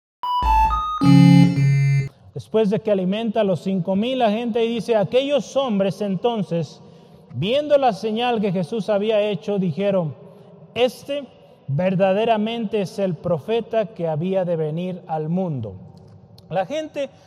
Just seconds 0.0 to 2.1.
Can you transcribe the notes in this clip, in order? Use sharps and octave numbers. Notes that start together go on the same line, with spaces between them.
B5
A1 A5
D#6
C#3 F3 C#4
C#3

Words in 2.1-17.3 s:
Después de que alimenta a los cinco mil, la gente dice, aquellos hombres entonces, viendo la señal que Jesús había hecho, dijeron, este verdaderamente es el profeta que había de venir al mundo. La gente